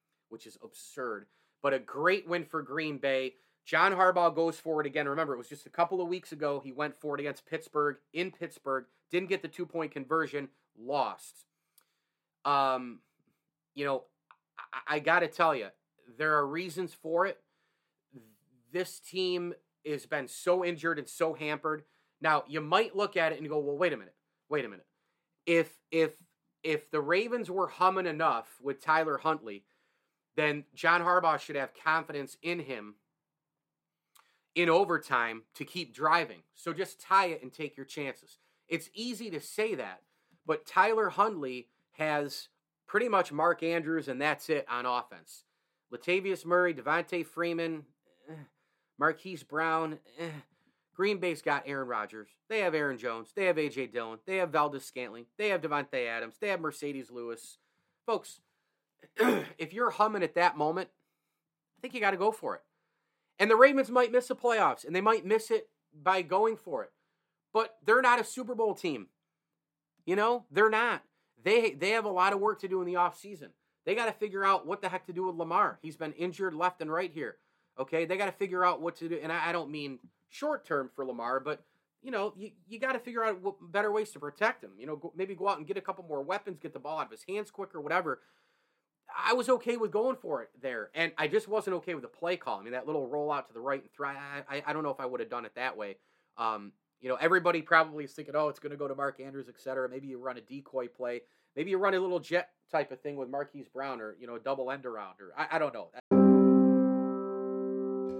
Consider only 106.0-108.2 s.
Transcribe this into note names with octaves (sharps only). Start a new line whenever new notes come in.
G3 C4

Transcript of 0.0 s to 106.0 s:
which is absurd. But a great win for Green Bay. John Harbaugh goes for it again. Remember, it was just a couple of weeks ago. He went for it against Pittsburgh in Pittsburgh, didn't get the two point conversion, lost. Um, you know, I, I got to tell you, there are reasons for it. This team has been so injured and so hampered. Now, you might look at it and go, "Well, wait a minute, wait a minute. If if if the Ravens were humming enough with Tyler Huntley, then John Harbaugh should have confidence in him in overtime to keep driving. So just tie it and take your chances. It's easy to say that, but Tyler Huntley has pretty much Mark Andrews, and that's it on offense. Latavius Murray, Devonta Freeman, eh, Marquise Brown. Eh. Green Bay's got Aaron Rodgers. They have Aaron Jones. They have A.J. Dillon. They have Valdes-Scantling. They have Davante Adams. They have Marcedes Lewis. Folks, if you're humming at that moment, I think you got to go for it. And the Ravens might miss the playoffs, and they might miss it by going for it. But they're not a Super Bowl team. You know, they're not. They they have a lot of work to do in the offseason. They got to figure out what the heck to do with Lamar. He's been injured left and right here. Okay, they got to figure out what to do. And I, I don't mean short term for Lamar, but you know, you, you got to figure out what, better ways to protect him. You know, go, maybe go out and get a couple more weapons, get the ball out of his hands quicker, whatever. I was okay with going for it there, and I just wasn't okay with the play call. I mean, that little roll out to the right and throw. I, I, I don't know if I would have done it that way. Um, you know, everybody probably is thinking, oh, it's going to go to Mark Andrews, et cetera. Maybe you run a decoy play. Maybe you run a little jet type of thing with Marquise Brown, or you know, a double end around, or I, I don't know.